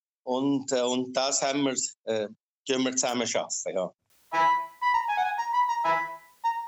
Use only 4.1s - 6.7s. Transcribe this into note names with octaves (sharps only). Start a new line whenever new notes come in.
E5 G#5 B5
B5
A#5
G#5
F#5
G#5
A#5
B5
A#5
E5 G#5 B5
A#5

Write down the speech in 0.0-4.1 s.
und, äh, und das haben wir, äh, wir zusammen schaffen, ja.